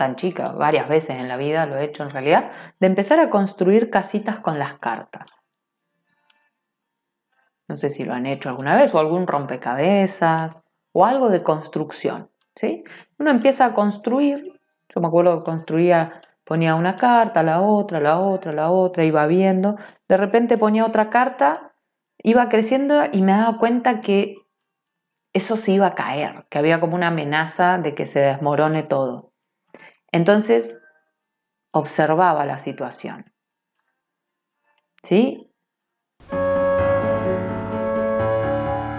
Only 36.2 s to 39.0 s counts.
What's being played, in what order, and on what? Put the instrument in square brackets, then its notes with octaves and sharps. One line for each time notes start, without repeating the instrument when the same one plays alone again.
[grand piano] F#2 [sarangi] C#5
[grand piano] F#2
G#1
A3
F#3
A3
[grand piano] A3 [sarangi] C#5
[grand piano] A3
A2
D2
D2